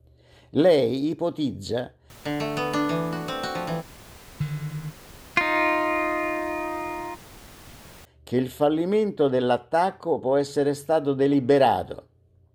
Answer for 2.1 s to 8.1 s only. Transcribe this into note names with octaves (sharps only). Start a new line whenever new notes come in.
D3
A3
B3
D4
E3
F#4
C4
F#4
F3
E3
D3 D#3
D#4 F4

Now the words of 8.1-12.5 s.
che il fallimento dell'attacco può essere stato deliberato,